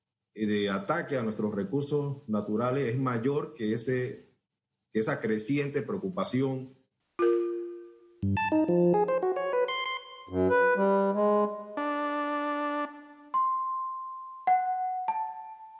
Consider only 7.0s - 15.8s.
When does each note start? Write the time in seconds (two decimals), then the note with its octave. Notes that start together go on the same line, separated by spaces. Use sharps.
7.19 F4 A#4
8.23 G2
8.37 A5
8.52 D#4
8.68 F3
8.94 G#4
9.08 C5
9.23 F#4
9.36 C#5
9.53 B4
9.68 C6
9.86 C6
10.29 F#2
10.50 B4
10.76 G3
11.13 G#3
11.77 D4
13.34 C6
14.47 F#5
15.08 A5